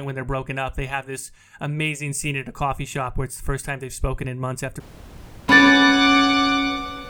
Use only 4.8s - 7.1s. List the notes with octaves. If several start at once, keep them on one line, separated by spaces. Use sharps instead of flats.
C#4 B4 F#5 B5 D6 A6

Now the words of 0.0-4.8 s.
when they're broken up, they have this amazing scene at a coffee shop where it's the first time they've spoken in months after